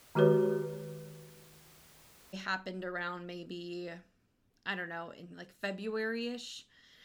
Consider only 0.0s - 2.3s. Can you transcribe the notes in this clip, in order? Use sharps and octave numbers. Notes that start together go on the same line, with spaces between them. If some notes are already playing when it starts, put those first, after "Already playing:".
D#3 G#3 F#4 G4 B4 C#5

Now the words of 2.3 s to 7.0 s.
happened around maybe, I don't know, in like February ish.